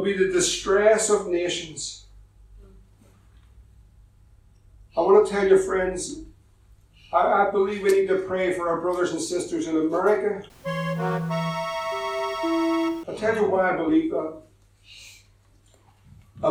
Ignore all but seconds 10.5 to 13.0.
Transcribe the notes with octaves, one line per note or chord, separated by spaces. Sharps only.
E3 C#5 C6
F#3 A#3 F#4
E5 A#5 C#6
G4
E4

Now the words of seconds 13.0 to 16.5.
I'll tell you why I believe that. I